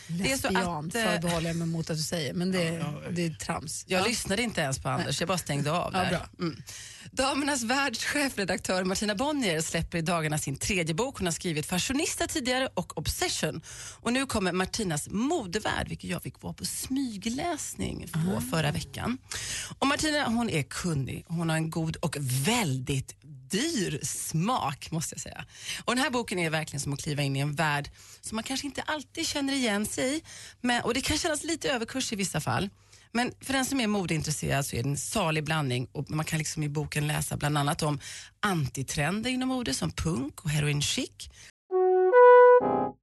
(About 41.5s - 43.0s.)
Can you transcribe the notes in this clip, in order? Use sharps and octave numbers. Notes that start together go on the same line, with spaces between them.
F#4
B4
A1 G2 C3 B3 C4 G#4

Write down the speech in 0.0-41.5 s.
Det är så Lesbian att, eh, förbehåller jag mig mot att du säger, men det, det är trams. Jag Ja. lyssnade inte ens på Anders, jag bara stängde av Ja, där. bra. Mm. Damernas världs chefredaktör Martina Bonnier släpper i dagarna sin tredje bok. Hon har skrivit Fashionista tidigare och Obsession. Och nu kommer Martinas modevärld, vilket jag fick vara på smygläsning på förra veckan. Och Martina hon är kunnig, hon har en god och väldigt dyr smak måste jag säga. Och den här boken är verkligen som att kliva in i en värld som man kanske inte alltid känner igen sig i. Men, och det kan kännas lite överkurs i vissa fall. Men för den som är modeintresserad så är det en salig blandning och man kan liksom i boken läsa bland annat om antitrender inom mode som punk och heroin chic.